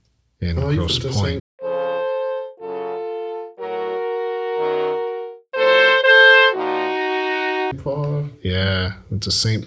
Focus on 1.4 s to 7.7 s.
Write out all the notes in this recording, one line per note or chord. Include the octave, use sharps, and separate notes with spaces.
F2 C#3 F3 A4 C5
F#2 C#3 F#3 F4 A4
A2 F#3 F#4 A#4
F#2 D#3 F#3
A#2 F#3 A4 C5
A4 C5
A#2 F3 D#4 F#4